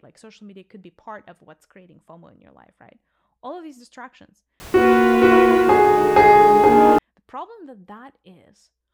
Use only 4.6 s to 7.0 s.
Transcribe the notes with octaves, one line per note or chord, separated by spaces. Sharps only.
A#3 F4 F#4 B4
F#4
D3 G#3 D#4 G#4
G#4
D#3 A#3 D4 F4 G#4